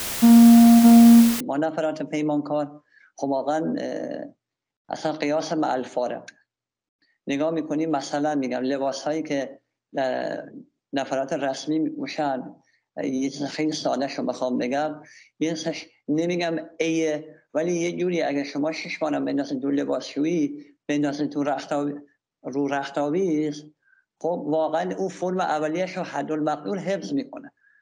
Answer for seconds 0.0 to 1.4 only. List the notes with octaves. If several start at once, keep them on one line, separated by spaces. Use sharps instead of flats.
A#3
A#3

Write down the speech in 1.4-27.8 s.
ما نفرات پیمانکار خب واقعا اصلا قیاس مع الفارق نگاه می‌کنیم مثلا میگم لباس هایی که نفرات رسمی میشن یه چیز خیلی ساده شو بخوام بگم. یه نمیگم ایه ولی یه جوری اگر شما شش مانم بندازین تو لباسشویی بندازین تو رختابی رو رختابیز خب واقعا اون فرم اولیش رو حد المقدور حفظ می‌کنه.